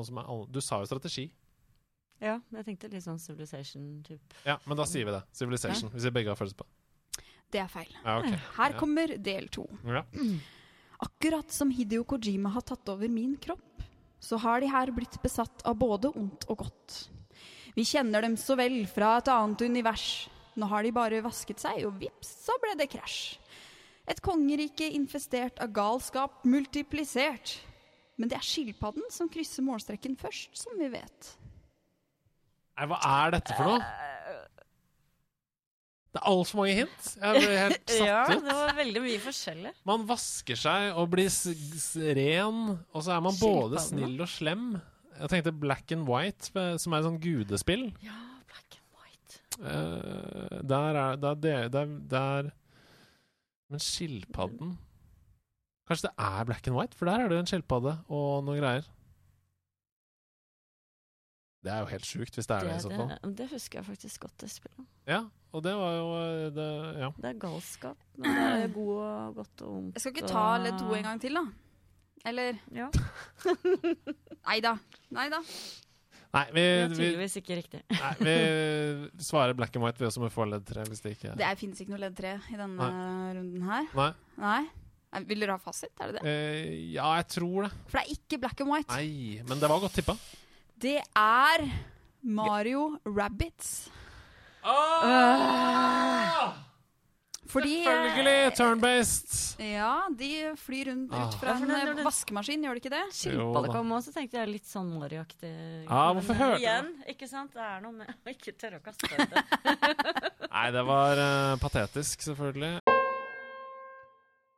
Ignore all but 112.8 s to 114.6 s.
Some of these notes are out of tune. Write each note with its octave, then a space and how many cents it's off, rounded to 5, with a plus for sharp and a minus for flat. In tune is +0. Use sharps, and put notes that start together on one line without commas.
C5 +25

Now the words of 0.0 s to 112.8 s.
Som er, du sa jo strategi. Ja, jeg tenkte litt sånn Civilization-type. Ja, men da sier vi det. Civilization. Hvis vi begge har følelse på det. Det er feil. Ja, okay. Her Ja. kommer del to. Ja. Akkurat som Hideo Kojima har tatt over min kropp, så har de her blitt besatt av både ondt og godt. Vi kjenner dem så vel fra et annet univers. Nå har de bare vasket seg, og vips, så ble det krasj. Et kongerike infestert av galskap multiplisert. Men det er skilpadden som krysser målstreken først, som vi vet. Nei, hva er dette for noe? Det er altfor mange hint. Jeg ble helt satt Ja, ut. det var veldig mye forskjellig. Man vasker seg og blir s s ren, og så er man både snill og slem. Jeg tenkte Black and White, som er et sånn gudespill. Ja, black and white. Uh, der er der, der, der, der Men skilpadden Kanskje det er Black and White, for der er det jo en skilpadde og noen greier. Det er jo helt sjukt, hvis det er det, så fall. det, det husker jeg faktisk godt, det spillet. Ja, og det var jo eh, det, Ja. Det er galskap, men det er god og godt og vondt. Jeg skal ikke ta ledd to en gang til, da. Eller Ja, Nei da. Nei da. Nei, vi, det er vi, tydeligvis ikke riktig. nei, vi svarer black and white, vi også må få ledd tre, hvis det ikke Det fins finnes ikke noe ledd tre i denne runden her. Nei. Nei. Nei, Vil dere ha fasit? Er det det? Uh, ja, jeg tror det. For det er ikke black and white. Nei, men det var godt tippa. Det er Mario Rabbits. Fordi Selvfølgelig! Turn-based. Ja, de flyr rundt Ah. ut fra Ja, en eh, det- vaskemaskin, gjør de ikke det? Skilpadde da. kom òg, så tenkte jeg litt sånn Mario-aktig. Ja, hvorfor hørte Igjen, ikke sant? Det er noe med å ikke tørre å kaste det. Nei, det var uh, patetisk, selvfølgelig.